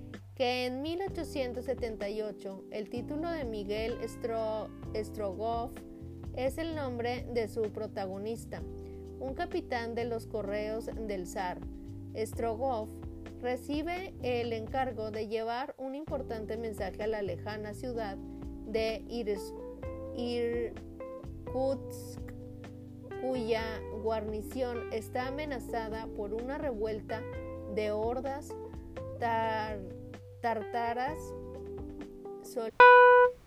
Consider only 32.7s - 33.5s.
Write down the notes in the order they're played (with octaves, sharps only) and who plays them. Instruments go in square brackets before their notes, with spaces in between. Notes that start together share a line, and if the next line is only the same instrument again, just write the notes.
[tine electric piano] B4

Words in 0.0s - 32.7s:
que en 1878 el título de Miguel Strogoff es el nombre de su protagonista, un capitán de los correos del zar. Strogoff recibe el encargo de llevar un importante mensaje a la lejana ciudad de Irkutsk, cuya guarnición está amenazada por una revuelta de hordas tartaras